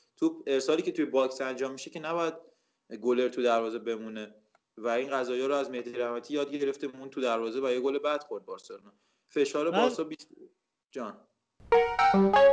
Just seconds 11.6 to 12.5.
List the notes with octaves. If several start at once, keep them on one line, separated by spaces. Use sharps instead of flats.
A#4 F#5
F#5 G5 A#5 E6 F6
G3
G#4 C#5